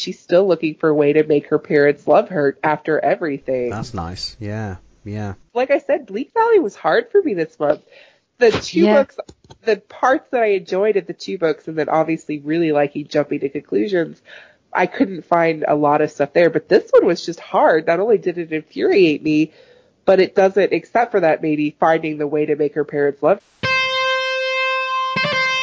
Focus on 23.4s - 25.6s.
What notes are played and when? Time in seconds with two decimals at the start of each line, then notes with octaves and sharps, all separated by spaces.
23.64 C5
25.17 C5
25.25 D5
25.33 C5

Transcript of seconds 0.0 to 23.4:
She's still looking for a way to make her parents love her after everything. That's nice. Yeah. Yeah. like I said, Bleak Valley was hard for me this month. The two Yeah. books, the parts that I enjoyed of the two books, and then obviously really liking jumping to conclusions, I couldn't find a lot of stuff there. But this one was just hard. Not only did it infuriate me, but it doesn't, except for that maybe finding the way to make her parents love